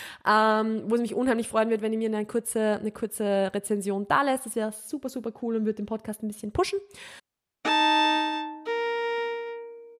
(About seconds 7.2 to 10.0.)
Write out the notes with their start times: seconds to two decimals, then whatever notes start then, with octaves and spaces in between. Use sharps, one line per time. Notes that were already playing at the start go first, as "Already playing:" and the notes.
7.65 D#4 A5
8.66 A#4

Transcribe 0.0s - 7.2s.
ähm, wo es mich unheimlich freuen wird, wenn ihr mir eine kurze, eine kurze Rezension da lässt. Das wäre super, super cool und würde den Podcast ein bisschen pushen.